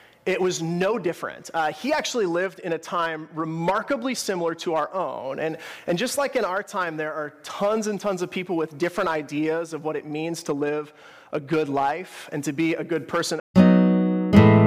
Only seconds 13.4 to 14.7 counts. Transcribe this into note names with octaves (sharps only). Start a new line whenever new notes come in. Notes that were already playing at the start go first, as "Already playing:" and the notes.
F#3 B3 D#4
A2 E3 G#3